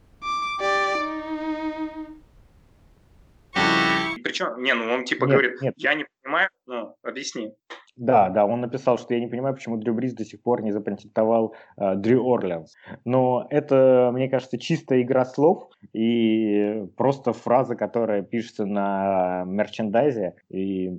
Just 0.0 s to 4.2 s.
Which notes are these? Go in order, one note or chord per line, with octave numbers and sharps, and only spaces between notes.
D6
G4 D5
D#4
F2 C#3 G3 E4 F#4 G4 C#6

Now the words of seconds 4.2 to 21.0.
причем... Не, ну он типа нет, говорит, нет. я не понимаю, ну, объясни. Да, да, он написал, что я не понимаю, почему Дрю Бриз до сих пор не запатентовал э, Дрю Орлеанс. Но это, мне кажется, чистая игра слов и просто фраза, которая пишется на мерчендайзе. И,